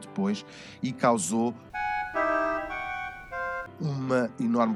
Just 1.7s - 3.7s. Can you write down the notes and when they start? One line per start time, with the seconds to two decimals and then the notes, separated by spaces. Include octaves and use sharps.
1.74 F#5 G#5
2.15 D#4 E4 G4 E5
2.70 F#5 G5 C#6
3.32 C5 F5